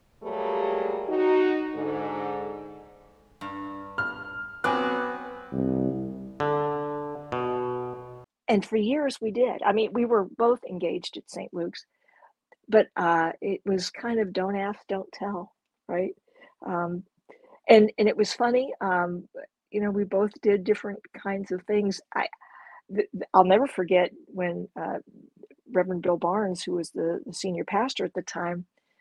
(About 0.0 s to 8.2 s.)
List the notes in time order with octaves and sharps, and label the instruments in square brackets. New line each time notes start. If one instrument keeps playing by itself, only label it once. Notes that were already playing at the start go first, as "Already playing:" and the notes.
[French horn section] F#3 G3 A3 A#3 G4 G#4
D#4 F#4
G#2 D3
[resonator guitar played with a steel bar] G2
[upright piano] F6
[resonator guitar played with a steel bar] F#3 C4 [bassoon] B3 [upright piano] G#5 D6 F#6
[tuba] C2
[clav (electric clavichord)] D3
B2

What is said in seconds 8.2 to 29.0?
and for years we did. I mean, we were both engaged at St. Luke's, but uh, it was kind of don't ask, don't tell, right? Um, and and it was funny. Um, you know, we both did different kinds of things. I I'll never forget when uh, Reverend Bill Barnes, who was the, the senior pastor at the time,